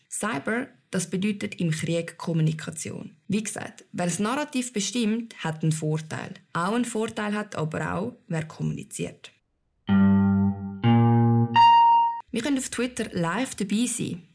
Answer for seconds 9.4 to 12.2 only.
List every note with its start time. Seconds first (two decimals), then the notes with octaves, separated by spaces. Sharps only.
9.89 G2
10.84 A#2
11.56 A#5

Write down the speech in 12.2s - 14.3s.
Wir können auf Twitter live dabei sein.